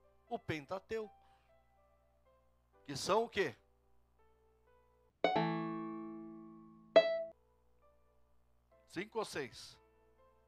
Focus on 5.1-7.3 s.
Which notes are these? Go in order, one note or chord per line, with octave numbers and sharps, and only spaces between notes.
F#5
E3 A3
E5